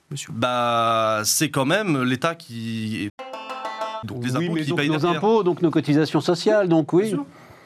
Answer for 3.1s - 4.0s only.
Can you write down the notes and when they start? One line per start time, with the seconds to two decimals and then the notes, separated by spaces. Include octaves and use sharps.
3.19 C4
3.33 A3
3.49 C4
3.65 A3
3.81 A3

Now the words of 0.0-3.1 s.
bah, c'est quand même l'État qui.